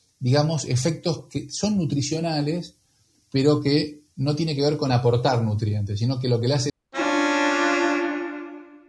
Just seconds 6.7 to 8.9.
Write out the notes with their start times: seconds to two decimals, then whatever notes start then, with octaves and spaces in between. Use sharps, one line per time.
6.95 C#4 D4 F4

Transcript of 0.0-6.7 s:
digamos, efectos que son nutricionales, pero que no tiene que ver con aportar nutrientes, sino que lo que le hace